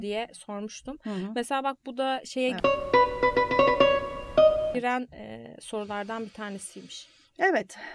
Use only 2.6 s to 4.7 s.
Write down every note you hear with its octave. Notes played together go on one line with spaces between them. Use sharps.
C#5
B4
B4
B4
B4
C#5
B4
C#5
D#5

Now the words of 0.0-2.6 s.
diye sormuştum. Hı hı. Mesela bak bu da şeye Evet.